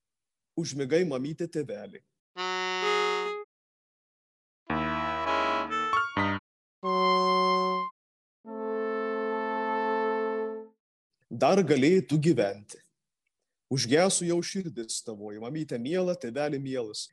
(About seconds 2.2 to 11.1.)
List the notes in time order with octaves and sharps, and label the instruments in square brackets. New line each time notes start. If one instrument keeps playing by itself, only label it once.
[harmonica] F#3
[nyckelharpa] G#4
[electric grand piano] D#2 [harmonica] E4
[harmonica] G#3 C#4 E4
A4
[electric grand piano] C#6 F6
[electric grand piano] G2 B6 [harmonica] D#4
[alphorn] F#3 [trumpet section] C6
[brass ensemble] A3 C4 A4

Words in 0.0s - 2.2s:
Užmigai mamytė tevelį.